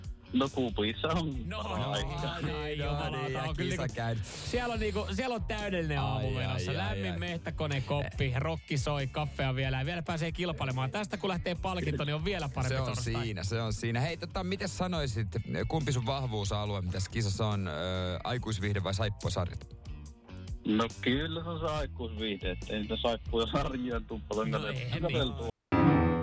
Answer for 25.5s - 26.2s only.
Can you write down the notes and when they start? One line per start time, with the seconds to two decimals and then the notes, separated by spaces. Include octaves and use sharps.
25.72 F2
25.79 D3
25.87 E2